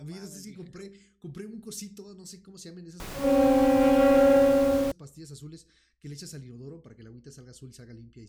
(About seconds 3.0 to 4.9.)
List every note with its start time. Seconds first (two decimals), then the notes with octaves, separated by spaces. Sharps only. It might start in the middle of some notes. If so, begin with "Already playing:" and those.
3.18 C4 C#4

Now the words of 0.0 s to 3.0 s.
a mí no sé si compré, compré un cosito, no sé cómo se llaman esas